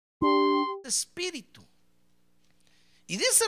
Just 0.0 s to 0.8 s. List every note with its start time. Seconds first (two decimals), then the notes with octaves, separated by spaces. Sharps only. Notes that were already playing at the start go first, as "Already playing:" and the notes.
0.22 D4 G4 C6